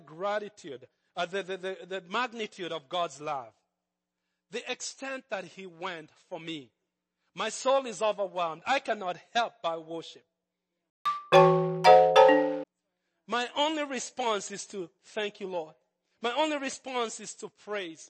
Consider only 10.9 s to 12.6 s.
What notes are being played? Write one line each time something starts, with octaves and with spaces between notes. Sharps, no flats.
D6
E3 F#4 C#5 G5 A5 C#6
A4 C5 D#5 F#5 A#5
A4 C5 C#5 G5 A5 A#5
D4